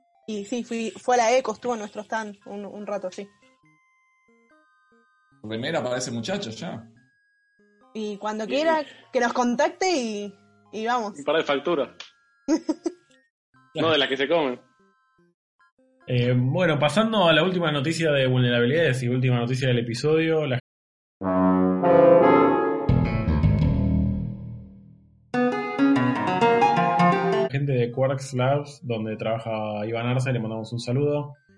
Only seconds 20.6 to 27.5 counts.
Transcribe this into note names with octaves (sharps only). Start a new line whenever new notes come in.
F#2
G2 C#3 E3 F3
D#2 B2 C#4 F4 G#4 A4
E1
A2
D2
G#1
D#1
B3
G#4
C#4
B2
G#2
F#3
A#3
G#5
F3
F3
G4
A3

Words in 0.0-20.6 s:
y sí, fui, fue a la eco, estuvo en nuestro stand un, un rato, sí. Remera para ese muchacho ya. Y cuando quiera, que nos contacte y, y vamos. Un par de facturas. no de las que se comen. Eh, bueno, pasando a la última noticia de vulnerabilidades y última noticia del episodio, la